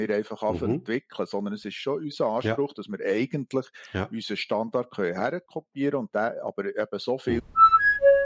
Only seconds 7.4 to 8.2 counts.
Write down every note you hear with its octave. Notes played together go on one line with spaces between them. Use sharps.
E6
G#6
C#5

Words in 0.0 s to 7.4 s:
wir einfach an mhm. entwickeln. Sondern es ist schon unser Anspruch, ja. dass wir eigentlich ja. unseren Standard können herkopieren und der aber eben so viel